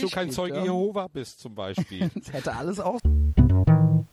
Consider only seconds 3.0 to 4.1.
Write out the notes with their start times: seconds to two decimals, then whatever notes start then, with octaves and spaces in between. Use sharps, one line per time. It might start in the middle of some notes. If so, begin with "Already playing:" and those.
3.05 D2
3.37 C2 G#2 C3 B3
3.49 F#2
3.67 A2 D#3 E3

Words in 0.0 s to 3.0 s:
du kein Zeuge ja. Jehova bist, zum Beispiel. das hätte alles auch